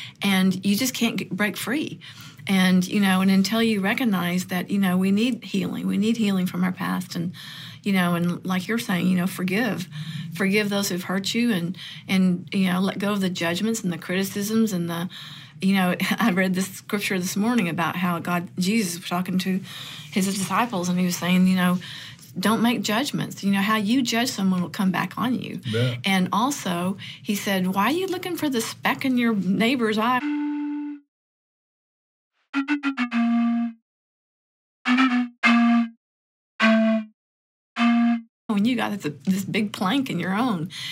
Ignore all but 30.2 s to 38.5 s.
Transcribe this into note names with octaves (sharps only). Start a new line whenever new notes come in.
D4
C#4
D4
C#4
B3
A#3
B3
C4
B3
A#3
A3
A#3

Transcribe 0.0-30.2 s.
and you just can't get, break free. And, you know, and until you recognize that, you know, we need healing, we need healing from our past and, you know, and like you're saying, you know, forgive, forgive those who've hurt you and, and, you know, let go of the judgments and the criticisms and the, you know, I read this scripture this morning about how God, Jesus was talking to his disciples and he was saying, you know, don't make judgments. You know, how you judge someone will come back on you. Yeah. And also, he said, Why are you looking for the speck in your neighbor's eye